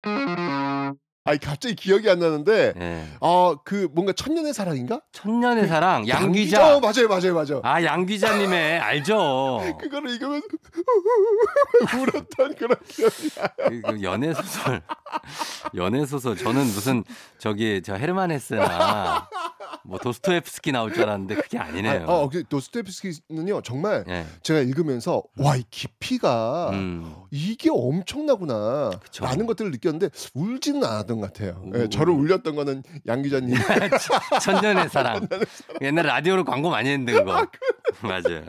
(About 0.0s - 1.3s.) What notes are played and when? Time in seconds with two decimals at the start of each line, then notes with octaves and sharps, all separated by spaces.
0.06 G#3
0.16 C#4
0.27 F3
0.37 F3
0.48 C#3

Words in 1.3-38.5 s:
아니 갑자기 기억이 안 나는데. 네. 아, 그 뭔가 천년의 사랑인가? 천년의 사랑 양양 기자. 어, 맞아요, 맞아요, 맞아요. 아, 양 기자님의 알죠. 그거를 읽으면서 울었던 그런 기억이. 그, 그 연애 소설. 연애 소설. 저는 무슨 저기 저 헤르만 헤스나 뭐 도스토옙스키 나올 줄 알았는데 그게 아니네요. 아, 어, 그 도스토옙스키는요 정말 예. 제가 읽으면서 와 이 깊이가 음. 이게 엄청나구나 라는 것들을 느꼈는데 울지는 않았던 것 같아요. 예, 음. 저를 울렸던 거는 양 기자님. 천년의 사랑. 옛날 라디오로 광고 많이 했는데 그거. 맞아요.